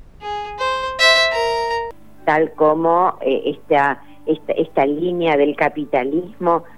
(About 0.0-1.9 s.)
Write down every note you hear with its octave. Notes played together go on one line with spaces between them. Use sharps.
G#4
C5
C5 E5
A#4 A#5